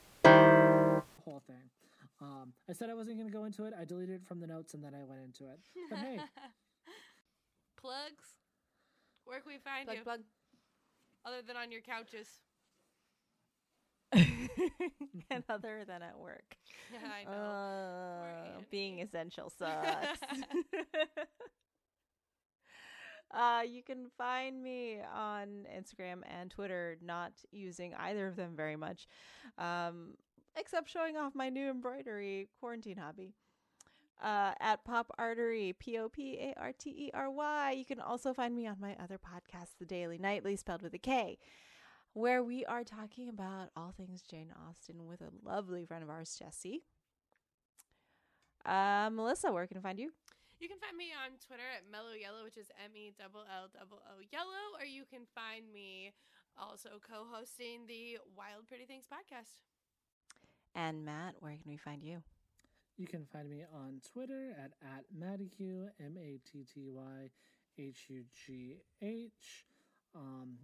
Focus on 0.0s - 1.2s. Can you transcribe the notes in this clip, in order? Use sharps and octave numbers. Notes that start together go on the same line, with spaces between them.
D#3 G3 E4 C5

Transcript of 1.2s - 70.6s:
whole thing. Um, I said I wasn't going to go into it. I deleted it from the notes, and then I went into it. But hey, Plugs. Where can we find Plug, you? plug. Other than on your couches. and other than at work. Yeah, I know. Uh, being essential sucks. uh, you can find me on Instagram and Twitter, not using either of them very much, um, except showing off my new embroidery quarantine hobby. Uh, at Pop Artery, P O P A R T E R Y. You can also find me on my other podcast, The Daily Knightley, spelled with a K where we are talking about all things Jane Austen with a lovely friend of ours, Jessie. Uh, Melissa, where can I find you? You can find me on Twitter at Mellow Yellow, which is M E L L O O Yellow, or you can find me also co-hosting the Wild Pretty Things podcast. And Matt, where can we find you? you can find me on Twitter at at Mattyhugh M A T T Y H U G H. Um,